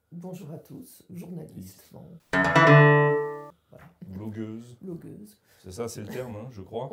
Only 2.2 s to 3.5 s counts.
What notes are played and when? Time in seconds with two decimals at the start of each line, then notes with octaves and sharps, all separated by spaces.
2.33 F#2
2.44 E2
2.56 E3
2.67 D3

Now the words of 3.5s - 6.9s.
voilà, blogueuse. blogueuse, C'est ça, c'est le terme, hein, je crois.